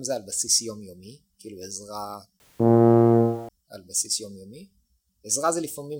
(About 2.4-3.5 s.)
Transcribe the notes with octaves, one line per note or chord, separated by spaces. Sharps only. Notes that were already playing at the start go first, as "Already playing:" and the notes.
A#2